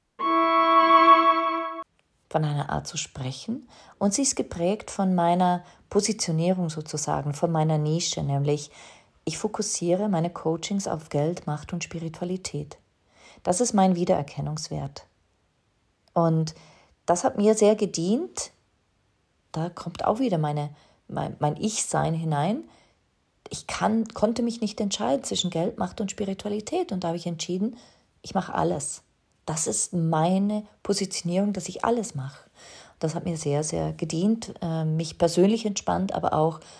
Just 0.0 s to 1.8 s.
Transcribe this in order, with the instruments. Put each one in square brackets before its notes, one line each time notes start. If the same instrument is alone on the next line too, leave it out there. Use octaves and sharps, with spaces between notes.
[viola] E4 C#6